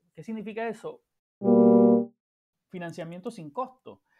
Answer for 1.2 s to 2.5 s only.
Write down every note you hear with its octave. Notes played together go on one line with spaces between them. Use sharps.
B2 G3 A#3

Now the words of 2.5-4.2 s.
financiamiento sin costo.